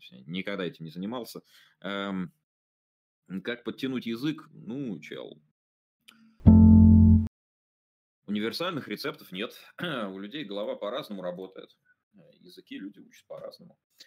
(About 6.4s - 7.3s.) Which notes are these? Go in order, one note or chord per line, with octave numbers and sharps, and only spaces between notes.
G1 F2 A3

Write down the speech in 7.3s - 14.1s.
Универсальных рецептов нет. У людей голова по-разному работает. Языки люди учат по-разному.